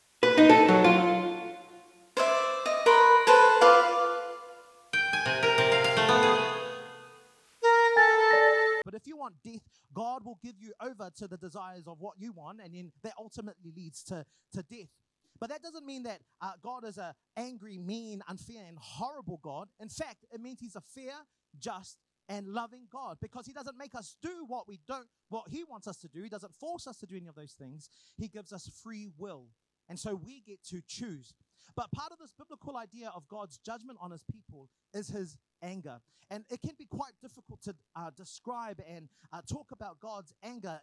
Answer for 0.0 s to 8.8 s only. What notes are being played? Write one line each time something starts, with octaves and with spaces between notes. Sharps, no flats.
B4
D#4
A4
F#3
F4
C5 D5 E5
D#5
A#4 B4 B5 C6
A4 B4 C5
F4 B4 D5 F5
G5
G#5
C3
A#4
C3
F5
F5
A3
B3
G#4
A#4
A4 G#5 A6
D5 A#6